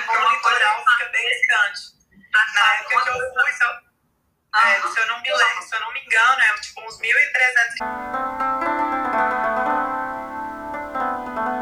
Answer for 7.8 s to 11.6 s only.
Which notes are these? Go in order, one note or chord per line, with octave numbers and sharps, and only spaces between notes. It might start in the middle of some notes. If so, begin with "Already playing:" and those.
Already playing: A3 B3 D4
C4
C4
D4 E4
D4
C4
B3
A3
B3
B3
A3
B3
C4 D4
D4
C4
B3
B3
A3
B3